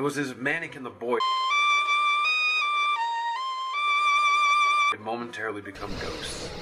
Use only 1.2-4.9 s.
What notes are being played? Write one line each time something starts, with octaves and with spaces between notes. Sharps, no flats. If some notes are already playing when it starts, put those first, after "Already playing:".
Already playing: C6
D6
D6
D#6
D6
A#5
C6
D6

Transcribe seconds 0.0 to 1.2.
was as if Mantic and the boy